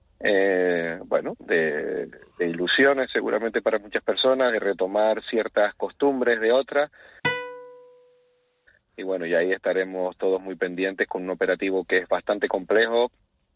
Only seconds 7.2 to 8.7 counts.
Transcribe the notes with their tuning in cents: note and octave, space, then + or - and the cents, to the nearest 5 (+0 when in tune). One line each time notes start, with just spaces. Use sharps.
B4 +5